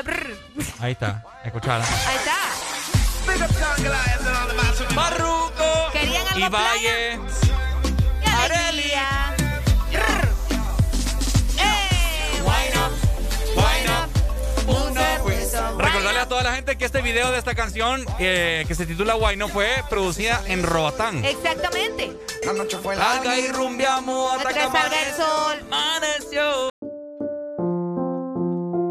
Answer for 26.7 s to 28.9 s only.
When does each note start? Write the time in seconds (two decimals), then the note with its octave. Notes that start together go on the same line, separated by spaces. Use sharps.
26.82 D4
27.20 D4
27.58 F3
27.97 C4
28.35 F3
28.73 F4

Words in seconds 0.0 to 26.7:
brr. Ahí está, escuchala. Ahí está. Barruco ¿Querían algo Valle. ¡Qué presa. Recordarle a toda la gente que este video de esta canción eh, que se titula Why no fue producida en Roatán. Exactamente. La noche fue larga y rumbiamos hasta que salga el sol. amaneció.